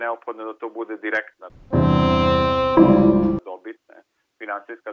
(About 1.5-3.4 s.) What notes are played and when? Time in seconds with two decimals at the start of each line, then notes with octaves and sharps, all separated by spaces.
1.73 E2 G2 C3 C4
2.77 G1 C#2 F3 G3 E4